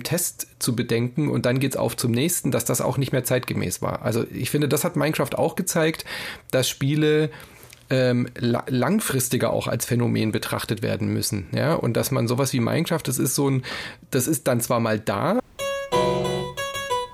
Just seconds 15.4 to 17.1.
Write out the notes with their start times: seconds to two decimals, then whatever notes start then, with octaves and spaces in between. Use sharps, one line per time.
15.59 C#5
15.92 C#2 B2 F#3 B4
16.24 B4
16.57 C#5
16.74 C#5
16.90 B4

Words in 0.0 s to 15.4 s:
Test zu bedenken und dann geht's auf zum nächsten, dass das auch nicht mehr zeitgemäß war. Also ich finde, das hat Minecraft auch gezeigt, dass Spiele ähm, la langfristiger auch als Phänomen betrachtet werden müssen. Ja, und dass man sowas wie Minecraft, das ist so ein, das ist dann zwar mal da,